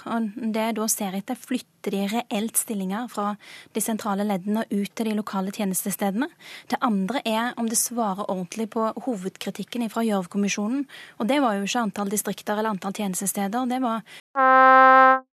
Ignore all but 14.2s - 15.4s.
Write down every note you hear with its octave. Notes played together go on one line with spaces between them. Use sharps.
C4